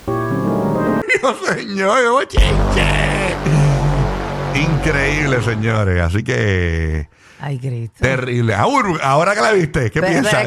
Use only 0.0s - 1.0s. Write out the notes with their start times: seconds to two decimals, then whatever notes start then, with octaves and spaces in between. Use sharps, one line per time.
0.08 A#2 E4 G4 C#5
0.30 D3 F#3 C4 C#4
0.43 F#3 G3 A3 D#4 A#4
0.61 D#3 G#3
0.75 D4 C5 D#5
0.86 A3 A#3 C4 D4 G#4 C5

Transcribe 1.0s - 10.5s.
mío, señor! ¡Oye, che! Increíble, señores. Así que. Ay, Cristo. Terrible. Ah, ahora que la viste, ¿qué piensas?